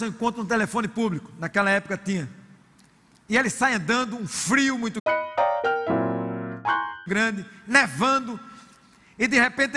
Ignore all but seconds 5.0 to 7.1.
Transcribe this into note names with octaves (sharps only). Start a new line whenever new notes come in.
D#5 B5 F#6 C#7
C#5 D5 F5 G5 A#5 D#6
A#4 G5 F6
A#2 F#3 C4 E4 E5
G#5 A#5 C6 C#6 F#6 G6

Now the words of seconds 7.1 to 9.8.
grande, nevando, e de repente